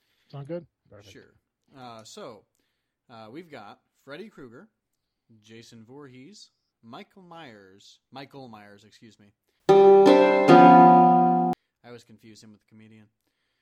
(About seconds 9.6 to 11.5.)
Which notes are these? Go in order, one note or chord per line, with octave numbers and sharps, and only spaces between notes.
G3
D4 C5 E5
F3 B3 C#4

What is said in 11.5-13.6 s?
I always confuse him with the comedian.